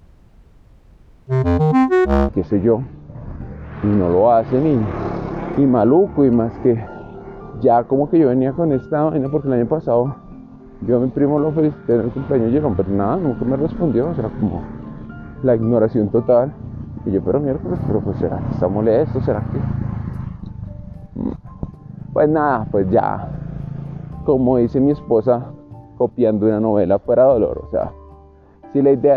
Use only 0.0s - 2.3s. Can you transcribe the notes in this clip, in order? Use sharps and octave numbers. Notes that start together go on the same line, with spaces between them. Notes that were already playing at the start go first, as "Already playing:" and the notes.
C3
F2
D#3
C4
F#4
C#2